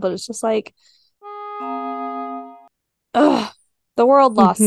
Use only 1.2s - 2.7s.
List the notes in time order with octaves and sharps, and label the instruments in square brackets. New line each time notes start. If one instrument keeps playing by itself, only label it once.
[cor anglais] G#4
[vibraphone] C4 F5 A#5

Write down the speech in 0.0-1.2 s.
but it's just like